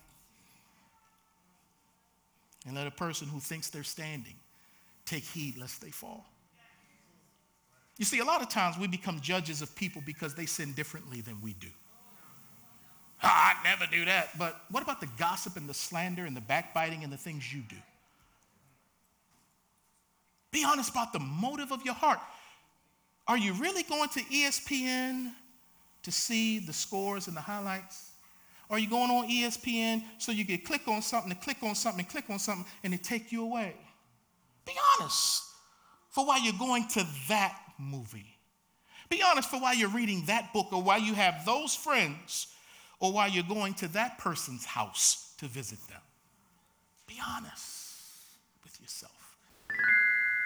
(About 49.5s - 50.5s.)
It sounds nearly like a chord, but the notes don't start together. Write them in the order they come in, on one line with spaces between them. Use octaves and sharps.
A6 B6 G#6 F#6 C7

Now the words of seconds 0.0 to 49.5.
And let a person who thinks they're standing take heed lest they fall. You see, a lot of times we become judges of people because they sin differently than we do. Oh, I'd never do that. But what about the gossip and the slander and the backbiting and the things you do? Be honest about the motive of your heart. Are you really going to ESPN to see the scores and the highlights? Or are you going on ESPN so you can click on something, to click on something, and click on something, and it take you away? Be honest for why you're going to that movie. Be honest for why you're reading that book or why you have those friends or why you're going to that person's house to visit them. Be honest with yourself.